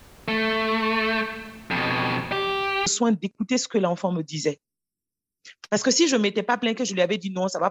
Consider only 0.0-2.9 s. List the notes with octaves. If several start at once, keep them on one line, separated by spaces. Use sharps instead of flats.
A3
F2 B2
G4